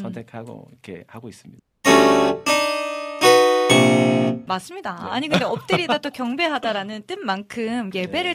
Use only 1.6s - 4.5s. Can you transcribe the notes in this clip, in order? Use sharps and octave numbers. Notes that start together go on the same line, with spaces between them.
D2 G3 A3 C#4 A#5
D4 D#4
D#4 F#4 B4
A#1 C3 C#6